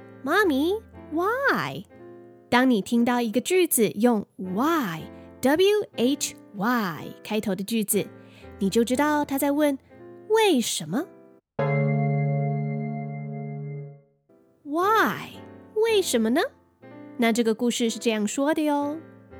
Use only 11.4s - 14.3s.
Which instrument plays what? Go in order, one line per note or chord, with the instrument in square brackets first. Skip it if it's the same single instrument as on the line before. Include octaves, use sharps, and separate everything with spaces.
[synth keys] D3 A3 G#4 C#5 F5 C7